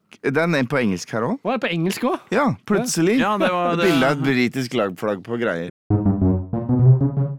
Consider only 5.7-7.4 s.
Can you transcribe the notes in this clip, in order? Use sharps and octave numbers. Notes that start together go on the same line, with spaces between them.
G#2
G2
F#2
A#2
B2
B2
C3
C#3
C#3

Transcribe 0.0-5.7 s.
den er på engelsk her òg. På engelsk òg? Ja, plutselig. Ja, det var det. Bilde av et britisk lagflagg på greier.